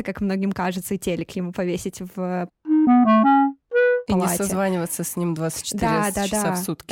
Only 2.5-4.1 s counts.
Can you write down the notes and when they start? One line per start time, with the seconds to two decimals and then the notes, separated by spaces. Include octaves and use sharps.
2.68 D#4
2.87 B3
3.05 A3
3.24 C#4
3.74 B4